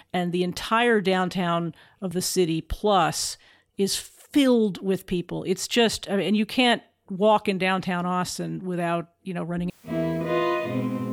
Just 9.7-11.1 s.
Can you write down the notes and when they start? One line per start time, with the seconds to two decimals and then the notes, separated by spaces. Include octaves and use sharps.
9.85 E2 A#3 E4
10.23 F4 B4 D#5
10.67 G#2 B2 C4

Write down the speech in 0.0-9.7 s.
and the entire downtown of the city plus is filled with people. It's just I mean, and you can't walk in downtown Austin without, you know, running